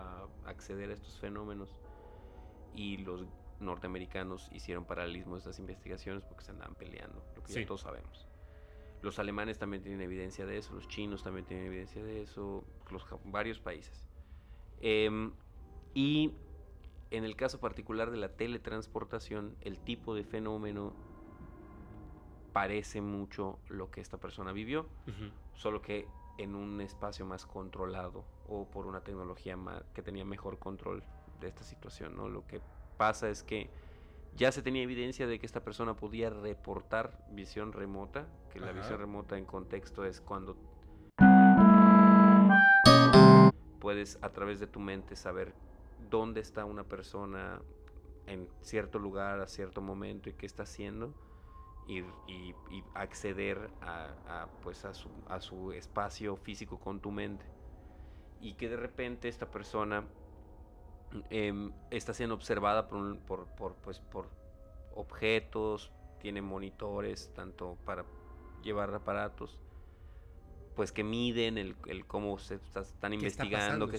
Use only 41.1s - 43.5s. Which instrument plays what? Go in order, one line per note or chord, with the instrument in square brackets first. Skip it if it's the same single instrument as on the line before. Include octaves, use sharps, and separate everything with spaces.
[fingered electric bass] G3 C4 [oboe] F#5
[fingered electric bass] G3 A3 [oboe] E4
[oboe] G5
[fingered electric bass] B2 A#3 C#4 [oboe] G4 [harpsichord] C#5 D#5
[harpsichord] C3 [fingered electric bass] D#3 G3 A3 [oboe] C6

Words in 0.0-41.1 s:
acceder a estos fenómenos y los norteamericanos hicieron paralelismo de estas investigaciones porque se andaban peleando, lo que ya todos sabemos. Los alemanes también tienen evidencia de eso, los chinos también tienen evidencia de eso, los, varios países. Em, y en el caso particular de la teletransportación, el tipo de fenómeno parece mucho lo que esta persona vivió, solo que en un espacio más controlado o por una tecnología que tenía mejor control de esta situación. ¿no? Lo que pasa es que ya se tenía evidencia de que esta persona podía reportar visión remota, que la visión remota en contexto es cuando